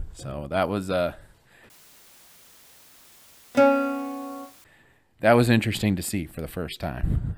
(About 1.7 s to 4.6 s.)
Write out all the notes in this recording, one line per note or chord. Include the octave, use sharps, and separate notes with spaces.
B3 C#4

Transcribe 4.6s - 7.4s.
that was interesting to see for the first time.